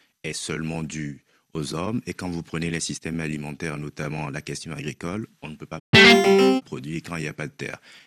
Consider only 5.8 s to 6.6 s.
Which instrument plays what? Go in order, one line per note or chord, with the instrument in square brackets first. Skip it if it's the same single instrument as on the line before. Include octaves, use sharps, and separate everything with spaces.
[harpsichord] G3 [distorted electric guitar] A3
[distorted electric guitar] A#3
[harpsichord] F4
G3
C4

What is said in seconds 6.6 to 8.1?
produire quand il n'y a pas de terre.